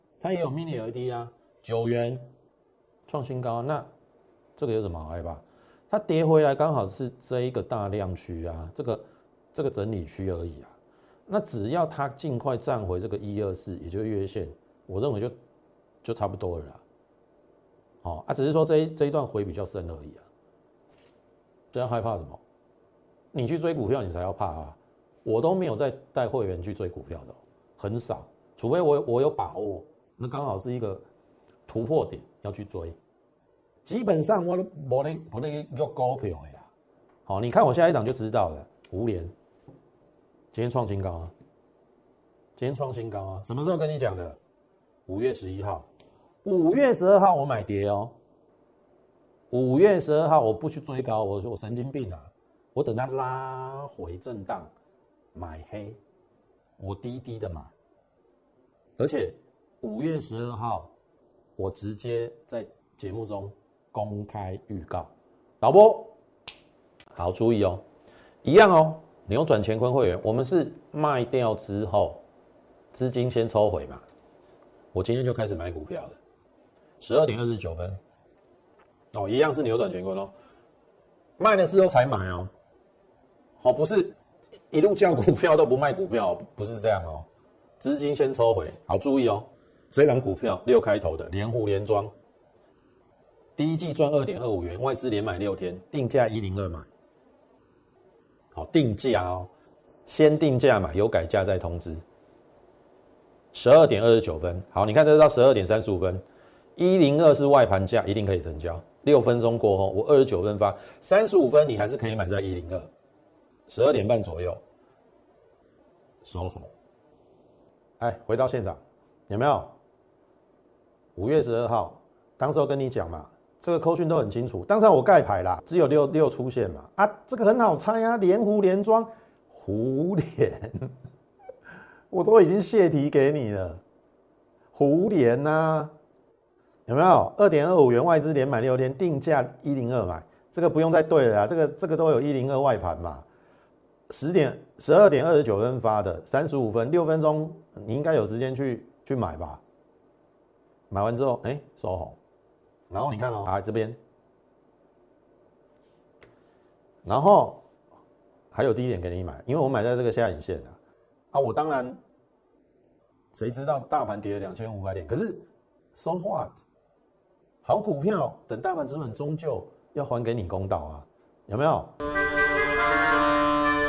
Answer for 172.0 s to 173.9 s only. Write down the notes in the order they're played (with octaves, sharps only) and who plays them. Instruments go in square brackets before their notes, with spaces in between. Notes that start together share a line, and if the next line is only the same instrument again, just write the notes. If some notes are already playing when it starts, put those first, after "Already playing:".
Already playing: [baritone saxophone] D3
[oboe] G4
G4
G#4
[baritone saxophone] D3 [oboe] F5
[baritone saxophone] D#3
D#3
D3
[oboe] D5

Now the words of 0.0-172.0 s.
它也有 mini LED 啊，九元创新高，那这个有什么好害怕？它跌回来刚好是这一个大量区啊，这个这个整理区而已啊。那只要它尽快站回这个一二四，也就是月线，我认为就就差不多了啦。哦啊，只是说这一这一段回比较深而已啊。这样害怕什么？你去追股票，你才要怕啊！我都没有在带会员去追股票的，很少，除非我我有把握，那刚好是一个突破点要去追。基本上我都无咧无咧做股票的啦。好，你看我下一档就知道了。五联今天创新高啊！今天创新高啊！什么时候跟你讲的？五月十一号。五月十二号我买跌哦。五月十二号我不去追高，我说我神经病啊！我等它拉回震荡买黑，我低低的买。而且五月十二号我直接在节目中。公开预告，导播，好注意哦，一样哦。扭转乾坤会员，我们是卖掉之后，资金先抽回嘛。我今天就开始买股票了，十二点二十九分，哦，一样是扭转乾坤哦。卖的时候才买哦，哦，不是一路叫股票都不卖股票，不是这样哦。资金先抽回。好，注意哦，这档股票六开头的连湖连庄，第一季赚二点二五元，外资连买六天，定价一零二买。好，定价哦，先定价买，有改价再通知。十二点二十九分，好，你看这到十二点三十五分，一零二是外盘价，一定可以成交。六分钟过后，我二十九分发，三十五分你还是可以买在一零二。十二点半左右收红。哎，回到现场，有没有？五月十二号，当时候跟你讲嘛，这个扣讯都很清楚。当时我盖牌啦，只有六六出现嘛。啊，这个很好猜啊，连胡连庄，胡连。我都已经泄题给你了，胡连呐，有没有二点二五元外资连买六天，定价一零二买，这个不用再对了啊，这个这个都有一零二外盘嘛，十点十二点二十九分发的，三十五分六分钟，你应该有时间去去买吧，买完之后哎收红，然后你看哦啊这边，然后还有低点给你买，因为我买在这个下影线的。啊，我当然，谁知道大盘跌了两千五百点？可是说话，好股票等大盘止稳，终究要还给你公道啊，有没有？